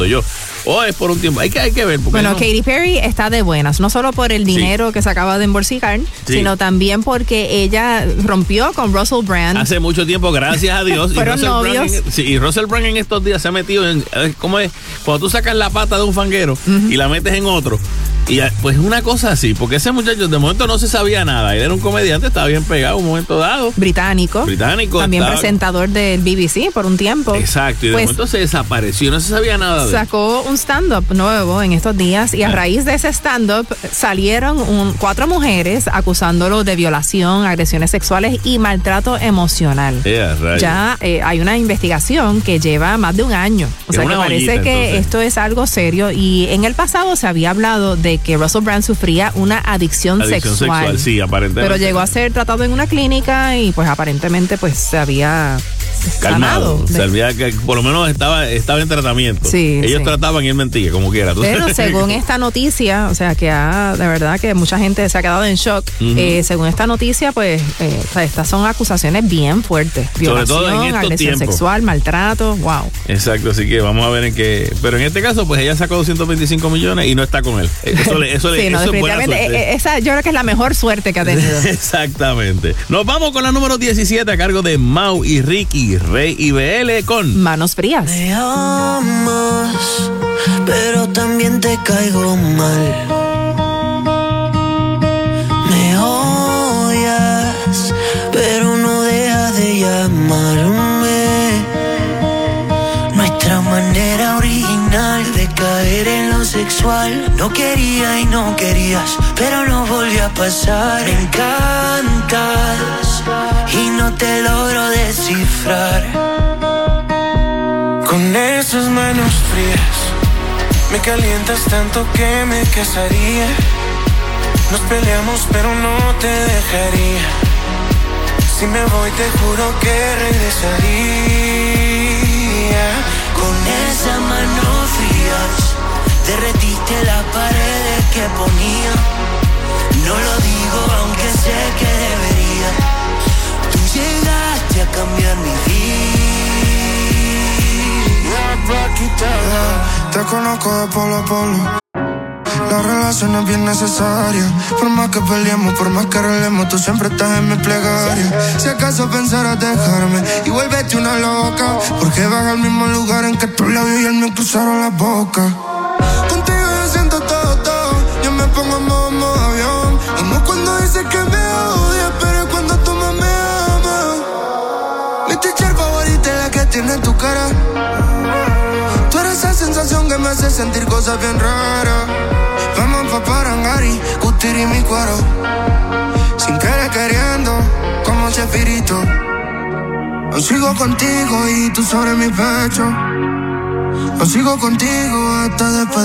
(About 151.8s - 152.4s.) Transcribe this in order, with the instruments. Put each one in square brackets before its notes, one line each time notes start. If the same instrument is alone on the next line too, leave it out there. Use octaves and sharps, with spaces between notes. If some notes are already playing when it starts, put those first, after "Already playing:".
[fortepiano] C#2 C3 F#3 C#4 F#4